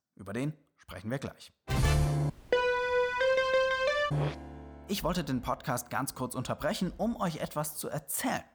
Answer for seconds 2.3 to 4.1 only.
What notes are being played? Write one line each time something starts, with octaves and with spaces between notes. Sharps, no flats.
B4
C5
C5
C5
C5
D5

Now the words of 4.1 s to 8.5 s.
Ich wollte den Podcast ganz kurz unterbrechen, um euch etwas zu erzählen.